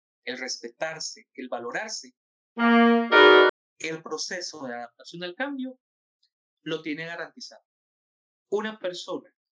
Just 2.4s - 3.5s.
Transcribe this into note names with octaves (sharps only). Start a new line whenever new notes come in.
A#3
D#4 F#4 G#4 A#4 B4 D5